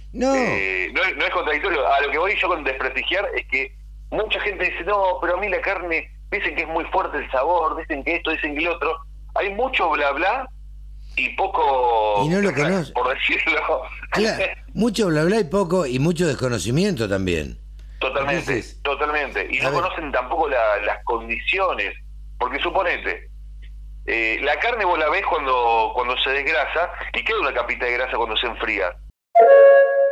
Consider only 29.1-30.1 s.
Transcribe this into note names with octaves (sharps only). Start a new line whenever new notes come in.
F5
A#4
C#5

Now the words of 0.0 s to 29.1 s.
No. Eh, no, es, no es contradictorio. A lo que voy yo con desprestigiar es que mucha gente dice, no, pero a mí la carne, dicen que es muy fuerte el sabor, dicen que esto, dicen que lo otro. Hay mucho bla bla y poco... Y no lo conoce. Por decirlo. Claro, mucho bla bla y poco, y mucho desconocimiento también. Totalmente, Entonces, totalmente. Y no ver. conocen tampoco la- las condiciones. Porque suponete, eh, la carne vos la ves cuando, cuando se desgrasa y queda una capita de grasa cuando se enfría.